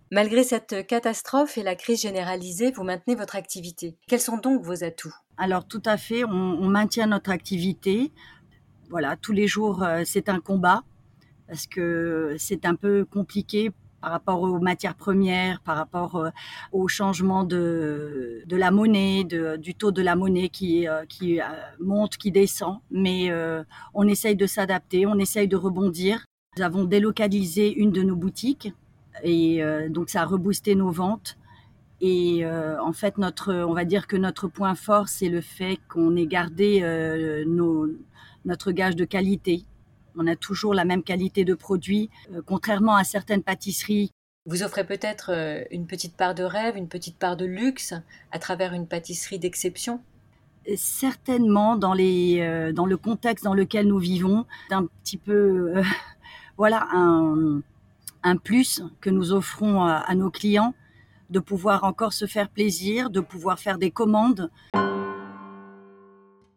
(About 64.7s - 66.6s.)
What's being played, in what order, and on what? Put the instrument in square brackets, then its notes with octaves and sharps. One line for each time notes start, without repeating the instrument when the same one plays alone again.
[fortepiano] G2 C6 F#6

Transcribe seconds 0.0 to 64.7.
Malgré cette catastrophe et la crise généralisée, vous maintenez votre activité. Quels sont donc vos atouts? Alors tout à fait, on, on, maintient notre activité. Voilà, tous les jours, c'est un combat parce que c'est un peu compliqué par rapport aux matières premières, par rapport euh, au changement de, de la monnaie, du taux de la monnaie qui, euh, qui euh, monte, qui descend. Mais on essaye de s'adapter, on essaye de rebondir. Nous avons délocalisé une de nos boutiques et donc ça a reboosté nos ventes. Et en fait, notre, on va dire que notre point fort, c'est le fait qu'on ait gardé nos, notre gage de qualité. On a toujours la même qualité de produit, euh, contrairement à certaines pâtisseries. Vous offrez peut-être euh, une petite part de rêve, une petite part de luxe à travers une pâtisserie d'exception? Euh, Certainement, dans, les, dans le contexte dans lequel nous vivons, un petit peu, voilà, un, un, plus que nous offrons à, à nos clients, de pouvoir encore se faire plaisir, de pouvoir faire des commandes.